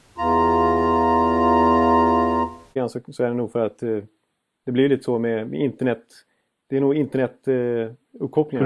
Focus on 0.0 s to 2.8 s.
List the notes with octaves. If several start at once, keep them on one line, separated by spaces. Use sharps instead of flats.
E2 F4 A#5